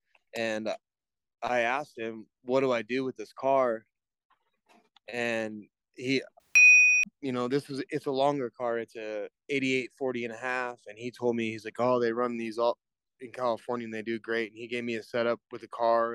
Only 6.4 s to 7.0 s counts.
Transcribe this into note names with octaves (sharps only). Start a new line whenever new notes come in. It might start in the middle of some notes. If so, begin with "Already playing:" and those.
D#7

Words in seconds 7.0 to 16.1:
you know, this is it's a longer car. It's a 88 40 and a half, and he told me he's like, "Oh, they run these all in California, and they do great." And he gave me a setup with the car,